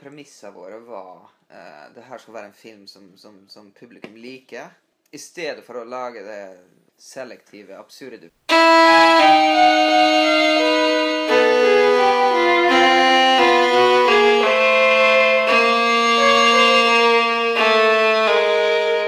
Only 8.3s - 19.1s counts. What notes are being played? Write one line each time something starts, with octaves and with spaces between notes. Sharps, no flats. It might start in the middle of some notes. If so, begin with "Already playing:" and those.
E4
G#5
D#4 G5
F#5
F#5
F5
B4
B3 A4
G#4
G4
F4
C4
B3 F4
F#4
A#3 G#4
A3 C5
A#3
C#5
C5
A#4
A3 A4
G#3 A#4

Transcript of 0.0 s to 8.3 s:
av premissene våre var eh, det her skal være en film som, som, som publikum liker. I stedet for å lage det selektive, absurde